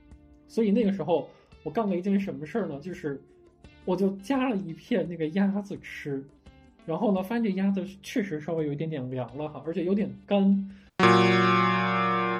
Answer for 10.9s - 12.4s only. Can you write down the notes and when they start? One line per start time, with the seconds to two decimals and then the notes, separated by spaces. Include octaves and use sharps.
10.99 A#2 F#3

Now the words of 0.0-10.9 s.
所以那个时候，我干了一件什么事儿呢？就是我就夹了一片那个鸭子吃，然后呢，发现这鸭子确实稍微有一点点凉了哈，而且有点干。